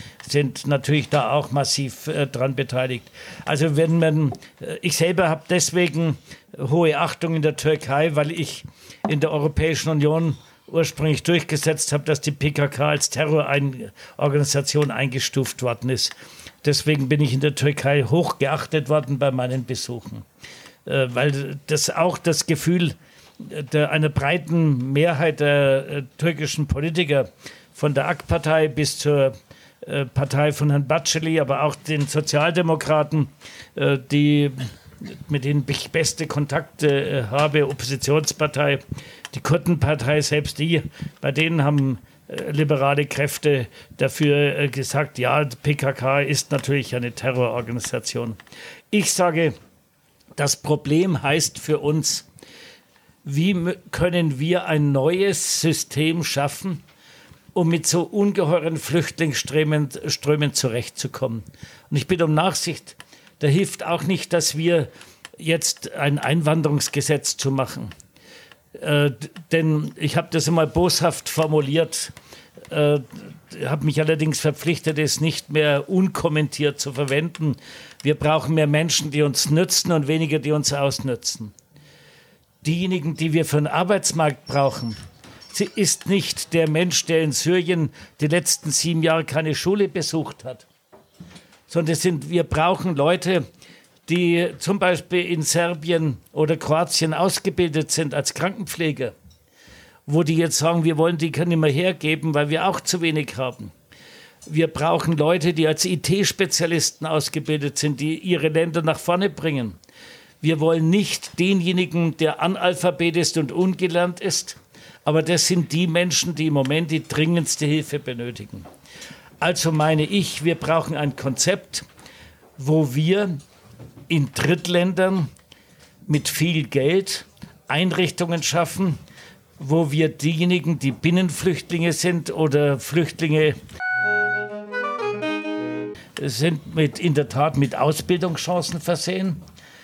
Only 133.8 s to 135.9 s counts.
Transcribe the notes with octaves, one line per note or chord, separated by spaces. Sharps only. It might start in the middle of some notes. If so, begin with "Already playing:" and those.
Already playing: F#5
B2
G#3
B2
G#3
G#3
G#3
B4
B3 D5
B2 G#4 A#4
G#3
D#4
G#3
G#3 D#4
B2
G#3